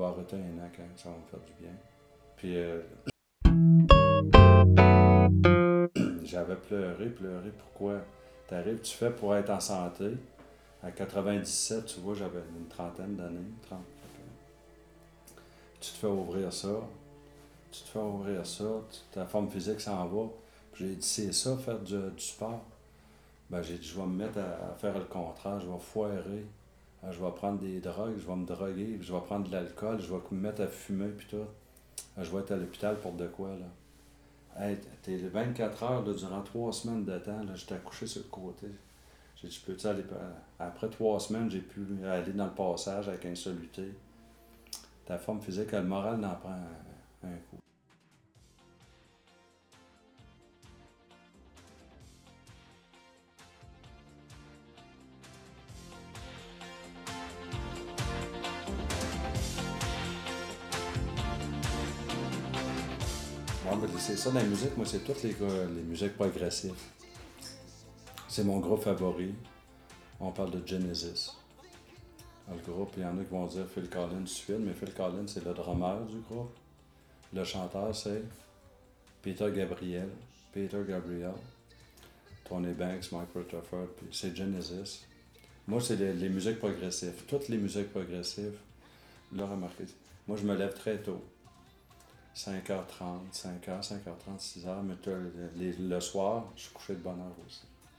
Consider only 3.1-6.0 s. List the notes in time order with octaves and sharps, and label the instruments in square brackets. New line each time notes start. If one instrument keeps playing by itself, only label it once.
[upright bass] E3
[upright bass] G2 D#3 [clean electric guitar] C#5
[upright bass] F#2 D#3 [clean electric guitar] A3 G4 C5
[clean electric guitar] F#3 A3 B3
F3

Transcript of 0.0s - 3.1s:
arrêter un an quand ça va me faire du bien. Puis euh,